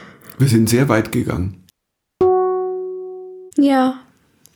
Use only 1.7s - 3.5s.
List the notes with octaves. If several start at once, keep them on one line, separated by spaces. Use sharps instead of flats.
F#4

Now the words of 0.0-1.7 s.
Wir sind sehr weit gegangen.